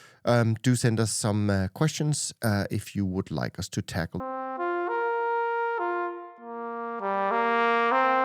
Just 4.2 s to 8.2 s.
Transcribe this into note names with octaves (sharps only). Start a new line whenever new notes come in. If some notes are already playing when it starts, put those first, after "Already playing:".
Already playing: C4
F4
A#4
F4
A#3
G3
A#3
C4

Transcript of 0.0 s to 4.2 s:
um, do send us some uh, questions uh, if you would like us to tackle